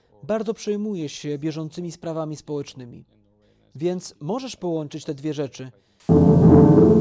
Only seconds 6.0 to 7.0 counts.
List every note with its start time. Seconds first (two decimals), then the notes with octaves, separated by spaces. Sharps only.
6.09 F2 D3
6.26 F1
6.42 F2 D3
6.60 G#2
6.76 F3 A3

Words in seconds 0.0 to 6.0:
bardzo przejmuje się bieżącymi sprawami społecznymi. Więc możesz połączyć te dwie rzeczy